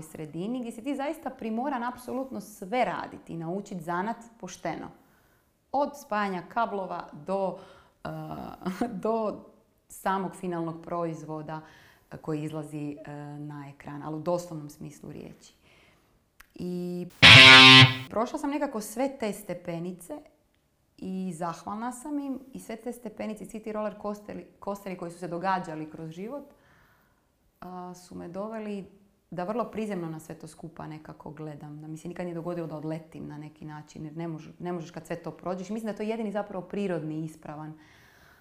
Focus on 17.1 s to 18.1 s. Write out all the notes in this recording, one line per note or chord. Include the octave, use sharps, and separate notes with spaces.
E2
A2
C3